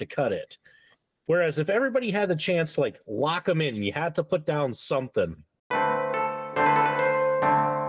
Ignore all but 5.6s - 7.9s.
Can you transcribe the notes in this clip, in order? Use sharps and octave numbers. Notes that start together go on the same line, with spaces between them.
D3 A3 C4 B4
A4
D3 A3 C4 C5
B4
A4
B4
C5
D3 A3 C4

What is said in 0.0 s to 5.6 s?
to cut it. Whereas if everybody had the chance to like lock them in you had to put down something,